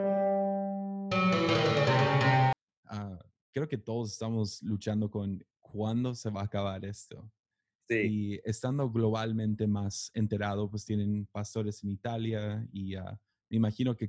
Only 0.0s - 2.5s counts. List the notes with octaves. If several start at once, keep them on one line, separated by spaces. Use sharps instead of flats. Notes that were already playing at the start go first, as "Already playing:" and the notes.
Already playing: G3
F#3
E3
E3
D#3
D3
C#3
C3
C#3
C3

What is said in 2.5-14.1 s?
ah, creo que todos estamos luchando con cuándo se va a acabar esto. Y estando globalmente más enterado, pues tienen pastores en Italia y ah, me imagino que